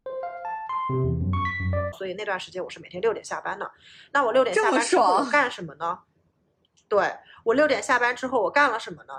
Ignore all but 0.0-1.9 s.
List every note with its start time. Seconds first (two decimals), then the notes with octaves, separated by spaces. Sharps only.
0.06 C5
0.23 F5
0.45 A5
0.69 C6
0.90 C3
1.04 E2
1.21 F#2
1.33 C#6
1.45 B6
1.60 F#2
1.73 D5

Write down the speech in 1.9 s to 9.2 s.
所以那段时间我是每天六点下班的。那我六点下班之后干什么呢？对我六点下班之后我干了什么呢？